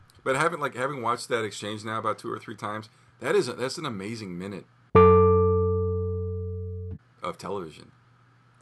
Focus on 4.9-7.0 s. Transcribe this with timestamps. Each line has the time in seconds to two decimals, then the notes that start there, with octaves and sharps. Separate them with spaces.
4.95 F#2 A4 D6